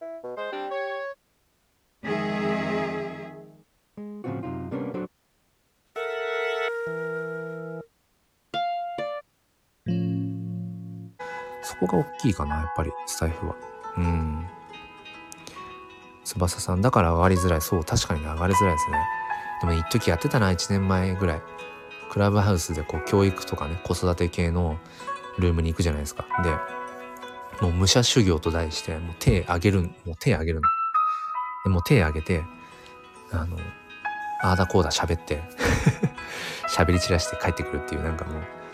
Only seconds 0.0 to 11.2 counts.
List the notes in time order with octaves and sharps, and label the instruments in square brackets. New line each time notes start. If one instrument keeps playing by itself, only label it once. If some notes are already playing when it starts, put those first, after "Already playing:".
[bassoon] E4
B2
[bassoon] G#3 [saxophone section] C5
[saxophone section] G3 C4 D4 [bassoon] G4
[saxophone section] C#5
[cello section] F2 D#3 G#3 G#4 E5
[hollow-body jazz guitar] G#3
A2 C#3 F3 C4 F4 F#4
F#2 C3 D#4 F4
C3 G3 A#3 B3 C#4 D4
F#3 D4 F#4 A4 C5 D5
[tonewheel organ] A4 E5 F#5 [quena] A#4
[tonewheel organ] E3
[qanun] F5
D5
[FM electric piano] A2 F3 C#4